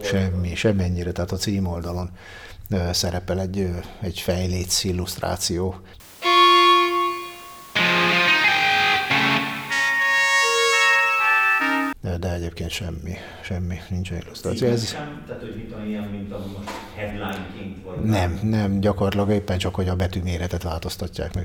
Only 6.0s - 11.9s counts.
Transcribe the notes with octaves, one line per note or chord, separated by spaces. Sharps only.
F4 C#6
F3 G#3
F3
D#4
G#4 G5
C#3 A3
C#4 A#5
C#5
A#4
A#5 E6
G4 A5
C#4 D#4 A#4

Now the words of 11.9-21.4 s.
de egyébként semmi, semmi, nincs illusztráció. Ez... Sem, tehát, hogy mit olyan, mint a most headline-ként vagy? Nem, nem, gyakorlatilag éppen csak, hogy a betűméretet változtatják meg.